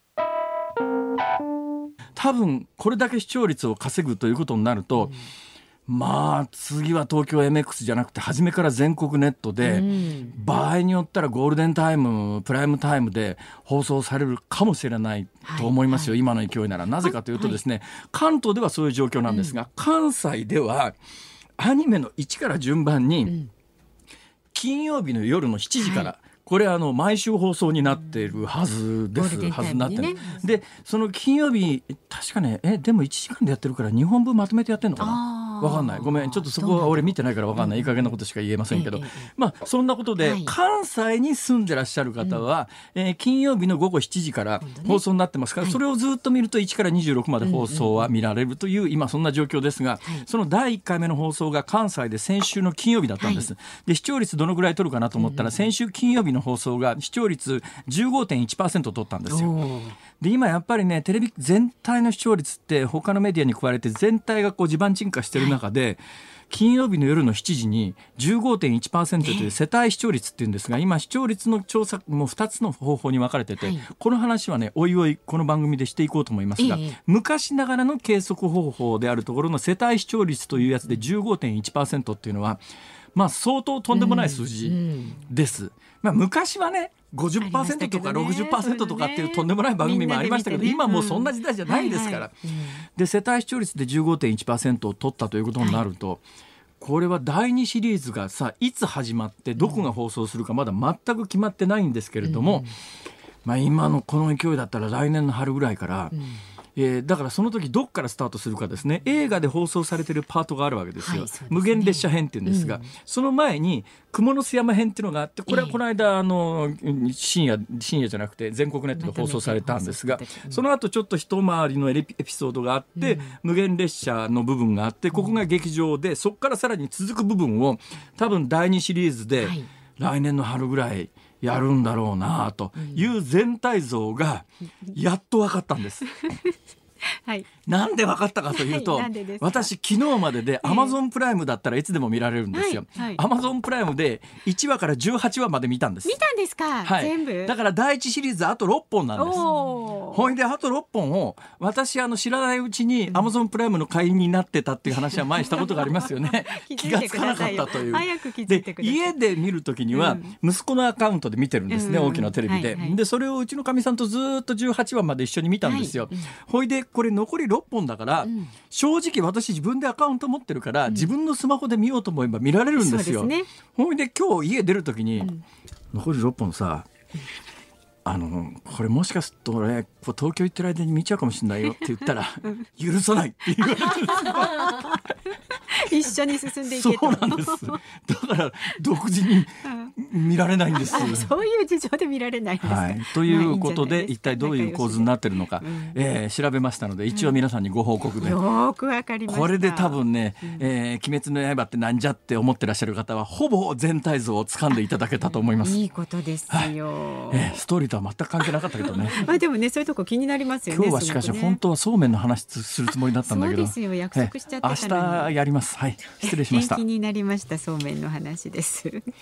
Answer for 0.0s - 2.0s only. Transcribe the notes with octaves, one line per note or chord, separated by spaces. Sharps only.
D#5 E5 B5
C4 A#4
E5 F#5 G5 A5 B5
D4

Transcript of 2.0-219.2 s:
多分これだけ視聴率を稼ぐということになると。うん まあ次は東京 MX じゃなくて初めから全国ネットで、場合によったらゴールデンタイムプライムタイムで放送されるかもしれないと思いますよ、今の勢いなら。なぜかというとですね、はい、関東ではそういう状況なんですが、うん、関西では アニメの1から順番に、金曜日の夜の7時から、これあの毎週放送になっているはずです、うん、はずになってる、でその金曜日確かねえでも1時間でやってるから2本分まとめてやってんのかな？わかんない。ごめん。ちょっとそこは俺見てないからわかんない。いい加減なことしか言えませんけど。まあ、そんなことで、関西に住んでらっしゃる方は、え金曜日の午後7時から放送になってます。から、それをずっと見ると1から26まで放送は見られるという、今そんな状況ですが、その第1回目の放送が関西で先週の金曜日だったんです。で、視聴率どのぐらい取るかなと思ったら、先週金曜日の放送が視聴率15.1%取ったんですよ。で、今やっぱりね、テレビ全体の視聴率って他のメディアに加えて全体がこう地盤沈下してる中で、金曜日の夜の7時に15.1%という世帯視聴率っていうんですが、今視聴率の調査も2つの方法に分かれてて、この話はね、おいおいこの番組でしていこうと思いますが、昔ながらの計測方法であるところの世帯視聴率というやつで15.1%っていうのは、まあ相当とんでもない数字です。まあ昔はね、50%とか60%とかっていうとんでもない番組もありましたけど、今もうそんな時代じゃないですから。で、世帯視聴率で15.1%を取ったということになると、これは第2シリーズがさ、いつ始まってどこが放送するかまだ全く決まってないんですけれども、まあ今のこの勢いだったら来年の春ぐらいから、えー、だからその時どっからスタートするかですね。映画で放送されてるパートがあるわけですよ、はいすね、無限列車編っていうんですが、うん、その前に雲の巣山編っていうのがあってこれはこの間あの深夜深夜じゃなくて全国ネットで放送されたんですが、その後ちょっと一回りのエピソードがあって、うん、無限列車の部分があってここが劇場でそこからさらに続く部分を 多分第2シリーズで 来年の春ぐらいやるんだろうなという全体像がやっと分かったんです。はい、なんで分かったかというと、はい、私昨日まででアマゾンプライムだったらいつでも見られるんですよ。アマゾンプライムで1話から18話まで見たんです。見たんですか、はい、全部？だから第一シリーズあと6本なんです。ほいであと6本を私あの知らないうちにアマゾンプライムの会員になってたっていう話は前したことがありますよね。気がつかなかったという。早く気づいてくで家で見るときには息子のアカウントで見てるんですね、うん、大きなテレビで。はいはい、でそれをうちのかみさんとずっと18話まで一緒に見たんですよ。はい、ほいでこれ残り6本だから、うん、正直私自分でアカウント持ってるから、うん、自分のスマホで見ようと思えば見られるんですよ。ね、ほいで今日家出る時に、残り6本さ、あのこれもしかすると俺東京行ってる間に見ちゃうかもしれないよって言ったら許さないって言われて一緒に進んでいけそうなんです。だから独自に見られないんです。そういう事情で見られないんです、はい、ということで、一体どういう構図になってるのか、うん、えー、調べましたので、一応皆さんにご報告で。よくわかりまこれで多分ね、えー、鬼滅の刃ってなんじゃって思ってらっしゃる方は、ほぼ全体像を掴んでいただけたと思います。いいことですよ、はい、えー、ストーリーとは全く関係なかったけどね。まあでもね、そういうとこ気になりますよね。今日はしかし、本当はそうめんの話するつもりだったんだけど。そうですよ、約束しちゃってた明日やります。はい、失礼しました。気になりました、そうめんの話です。